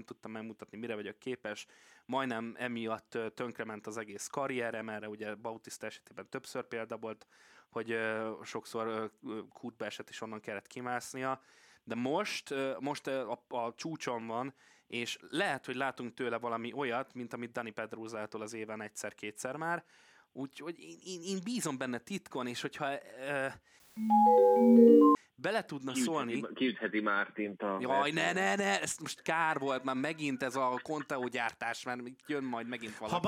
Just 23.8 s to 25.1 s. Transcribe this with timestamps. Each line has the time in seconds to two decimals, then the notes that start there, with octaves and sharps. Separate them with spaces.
23.97 A3
24.10 G#5
24.26 B4
24.38 G4
24.56 A#3
24.76 A#4
24.88 D4
25.01 C6